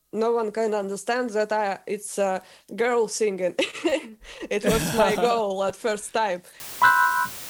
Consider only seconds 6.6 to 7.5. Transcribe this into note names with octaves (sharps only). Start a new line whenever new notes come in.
B5 C6 E6 F#6 G6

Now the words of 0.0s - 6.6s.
no one can understand that I, it's a girl singing. it was my goal at first time.